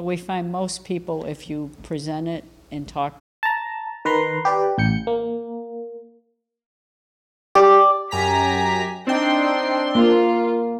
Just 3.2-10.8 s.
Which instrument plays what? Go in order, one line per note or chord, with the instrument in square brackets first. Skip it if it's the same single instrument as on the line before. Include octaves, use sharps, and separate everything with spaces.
[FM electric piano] A5 A#5
D#3 B4 A#5 C6
G4 B4 D5
A1 G6 C#7
A#3
[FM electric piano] G4 [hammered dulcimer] D5
[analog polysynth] F#2 A#5 B6 [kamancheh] G4 G#5
[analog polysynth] C4 D4 C6 [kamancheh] D#4 G5
[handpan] A#3 [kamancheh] F4